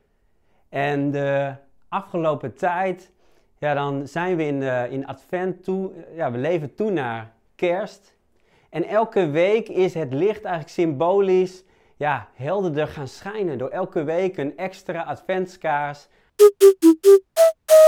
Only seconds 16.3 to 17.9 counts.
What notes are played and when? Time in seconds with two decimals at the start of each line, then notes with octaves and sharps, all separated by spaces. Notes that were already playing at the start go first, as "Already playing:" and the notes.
16.40 G#4
16.61 G4
16.83 E4
17.05 G4
17.38 E5
17.70 D#5